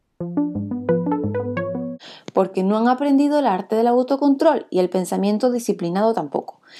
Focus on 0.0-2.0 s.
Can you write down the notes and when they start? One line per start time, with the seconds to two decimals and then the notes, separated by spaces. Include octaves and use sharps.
0.20 F3
0.37 D4
0.55 G#2
0.71 B3
0.89 F3 B4
1.06 D4
1.12 A4
1.24 G#2
1.35 B4
1.40 B3
1.57 F3 C#5
1.75 B3